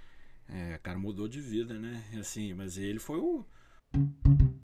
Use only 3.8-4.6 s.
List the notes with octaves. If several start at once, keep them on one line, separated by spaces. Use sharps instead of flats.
C#3
C#3
C3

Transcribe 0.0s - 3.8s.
é, o cara mudou de vida, né? Assim, mas ele foi o,